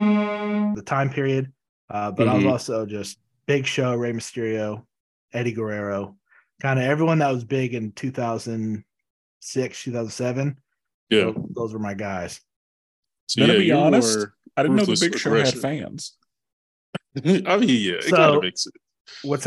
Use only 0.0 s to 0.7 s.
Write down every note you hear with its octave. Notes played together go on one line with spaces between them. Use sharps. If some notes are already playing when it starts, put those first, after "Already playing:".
Already playing: G#3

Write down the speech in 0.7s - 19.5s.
the time period. Uh, but mm-hmm. I was mm-hmm. also just Big Show, Rey Mysterio, Eddie Guerrero, kind of everyone that was big in 2006, 2007. Yeah, those, those were my guys. So, yeah, to be honest, I didn't know the Big Show had fans. I mean, yeah, it so, kind of makes it. What's